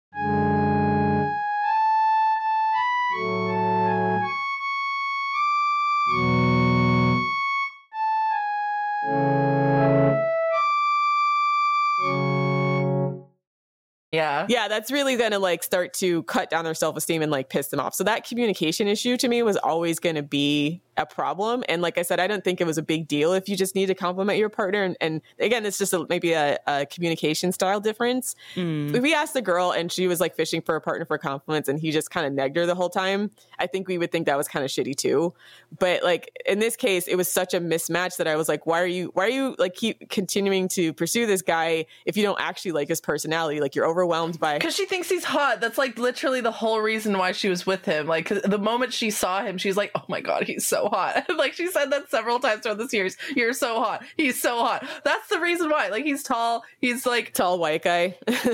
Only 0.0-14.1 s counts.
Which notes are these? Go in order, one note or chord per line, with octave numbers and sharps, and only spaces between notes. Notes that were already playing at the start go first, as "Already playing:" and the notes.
F#2 D3 G#3 G#5
A5
A5
B5
A2 F#3 A3 C#6
A5
G#5
C#6
C#6
D6
E2 B2 F#3 C#6
A5
G#5
C#3 E3 A3 C#4
E5
D6
C#3 F#3 C#4 C#6